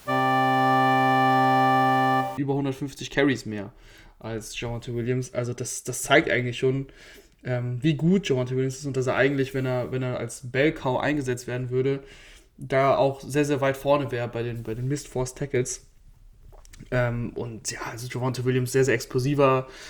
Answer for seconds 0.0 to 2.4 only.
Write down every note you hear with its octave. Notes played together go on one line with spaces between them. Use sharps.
C3 D5